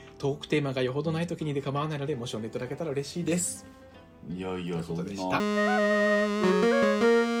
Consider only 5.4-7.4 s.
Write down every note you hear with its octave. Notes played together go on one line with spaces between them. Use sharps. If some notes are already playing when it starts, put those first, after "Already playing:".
Already playing: G#3
D#5
F#5
D#5
F#3 F#4
G#4
A#3 A#4
C#5
G#3
A#3 A#4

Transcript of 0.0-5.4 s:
トークテーマがよほどない時にで構わないのでもし読んでいただけたら嬉しいです。いやいやそうでした。